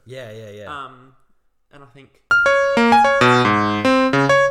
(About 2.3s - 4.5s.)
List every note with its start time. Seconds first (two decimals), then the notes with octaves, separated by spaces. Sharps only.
2.31 F6
2.46 C#5
2.77 A#3
2.92 G#5
3.04 C#5
3.21 B2
3.45 G#2
3.85 C4
4.13 C#3
4.29 C#5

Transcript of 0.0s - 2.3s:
Yeah, yeah, yeah. Um, and I think